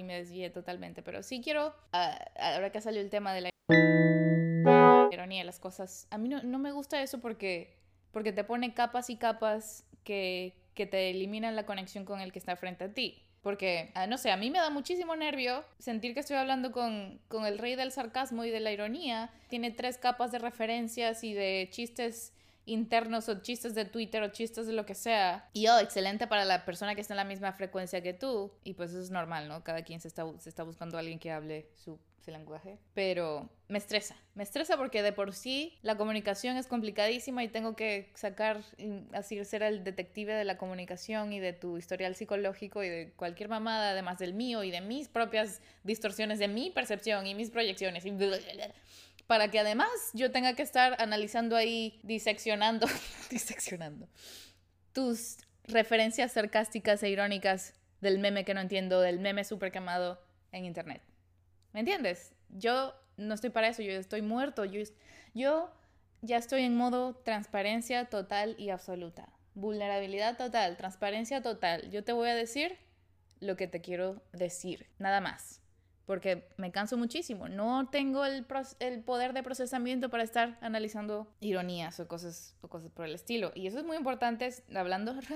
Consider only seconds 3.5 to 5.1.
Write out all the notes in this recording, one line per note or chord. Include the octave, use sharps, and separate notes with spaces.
E3 D#4 A6 B6
B3 G#4 C#5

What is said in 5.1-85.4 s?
ironía, las cosas, a mí no, no me gusta eso porque, porque te pone capas y capas que, que te eliminan la conexión con el que está frente a ti. Porque, ah, no sé, a mí me da muchísimo nervio sentir que estoy hablando con, con el rey del sarcasmo y de la ironía. Tiene tres capas de referencias y de chistes internos o chistes de Twitter o chistes de lo que sea. Y oh, excelente para la persona que está en la misma frecuencia que tú. Y pues eso es normal, ¿no? Cada quien se está, se está buscando a alguien que hable su, lenguaje. Pero me estresa. Me estresa porque de por sí la comunicación es complicadísima y tengo que sacar, así ser el detective de la comunicación y de tu historial psicológico y de cualquier mamada, además del mío y de mis propias distorsiones de mi percepción y mis proyecciones. Para que además yo tenga que estar analizando ahí, diseccionando, diseccionando tus referencias sarcásticas e irónicas del meme que no entiendo, del meme súper quemado en internet. ¿Me entiendes? Yo no estoy para eso, yo estoy muerto, yo, yo ya estoy en modo transparencia total y absoluta. Vulnerabilidad total, transparencia total. Yo te voy a decir lo que te quiero decir, nada más porque me canso muchísimo. No tengo el, el, poder de procesamiento para estar analizando ironías o cosas, o cosas por el estilo. Y eso es muy importante, hablando,